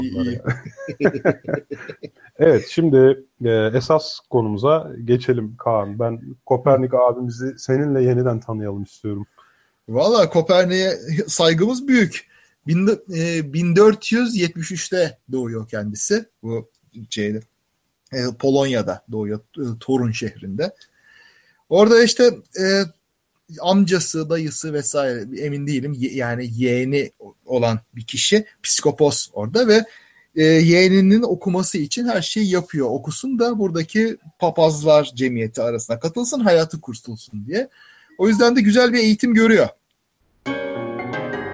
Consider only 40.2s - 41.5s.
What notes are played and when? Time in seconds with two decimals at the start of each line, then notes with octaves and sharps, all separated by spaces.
40.46 G3 C#4 A#4 C#5 C#7
40.75 A#2
40.99 B2 F#5 C7
41.13 D3 D#3 G#4 C5 G6
41.33 G1 G3 G#4 A#6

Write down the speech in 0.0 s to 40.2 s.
iyi, iyi. ya. evet şimdi e, esas konumuza geçelim Kaan. Ben Kopernik abimizi seninle yeniden tanıyalım istiyorum. Valla Kopernik'e saygımız büyük. Bin- e, 1473'te doğuyor kendisi. Bu şeyde, e, Polonya'da doğuyor. e, Torun şehrinde. Orada işte e, amcası, dayısı vesaire emin değilim. Yani yeğeni olan bir kişi psikopos orada ve e, yeğeninin okuması için her şeyi yapıyor. Okusun da buradaki papazlar cemiyeti arasına katılsın, hayatı kurtulsun diye. O yüzden de güzel bir eğitim görüyor